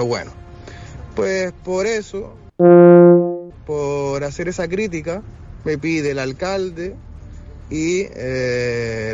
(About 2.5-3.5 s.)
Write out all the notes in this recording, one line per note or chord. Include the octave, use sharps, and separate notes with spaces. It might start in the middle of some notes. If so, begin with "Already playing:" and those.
F3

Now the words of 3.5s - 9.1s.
por hacer esa crítica, me pide el alcalde y eh,